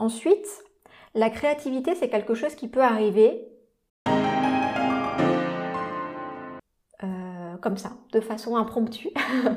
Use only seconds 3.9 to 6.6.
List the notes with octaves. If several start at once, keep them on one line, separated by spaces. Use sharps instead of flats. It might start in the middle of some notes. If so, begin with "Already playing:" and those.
C3 D#3 G#3 D#4 A#5
G5
G#5
G#5
F5
D6
D6
D3 F3 C4 D#4
C6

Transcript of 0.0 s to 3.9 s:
Ensuite, la créativité, c'est quelque chose qui peut arriver